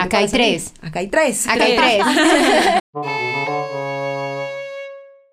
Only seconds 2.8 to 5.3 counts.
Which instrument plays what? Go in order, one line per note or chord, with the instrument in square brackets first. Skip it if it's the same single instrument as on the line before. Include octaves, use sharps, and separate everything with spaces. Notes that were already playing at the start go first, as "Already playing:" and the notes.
[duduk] D3
[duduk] C#3 [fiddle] A4
[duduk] B2
C#3
[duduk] D3 [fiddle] C#5
[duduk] C#3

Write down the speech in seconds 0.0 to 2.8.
Acá hay salir. tres. Acá hay tres. Acá hay tres.